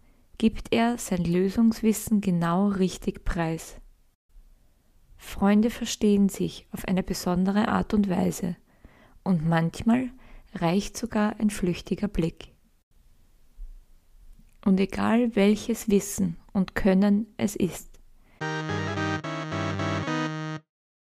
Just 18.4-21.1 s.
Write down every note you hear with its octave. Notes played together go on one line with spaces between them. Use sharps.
D#3 G4 A#4
G2 G#4
A#4
E4 G#4
D#3 D#4 G4
D#3 C#4 E4
G2 C#4 E4
D#3 C#4 E4
C#4
D#3 B3 D#4